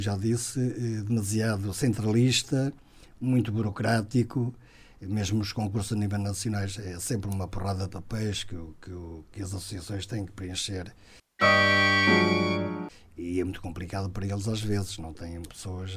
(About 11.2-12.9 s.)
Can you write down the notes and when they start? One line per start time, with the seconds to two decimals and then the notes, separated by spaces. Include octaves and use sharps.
11.41 G2 G4 D#5 C#6 D#6 E6 D7
12.07 F3 F#3 G#3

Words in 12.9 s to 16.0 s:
e é muito complicado para eles às vezes, não têm pessoas